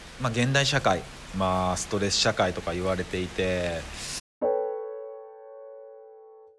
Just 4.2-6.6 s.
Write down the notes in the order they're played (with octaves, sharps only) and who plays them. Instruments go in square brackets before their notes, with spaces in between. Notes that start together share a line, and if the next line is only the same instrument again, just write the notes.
[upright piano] A4 B4 C#5 G5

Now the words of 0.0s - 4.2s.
う、まあ、現代社会、まあ、ストレス社会とか言われていて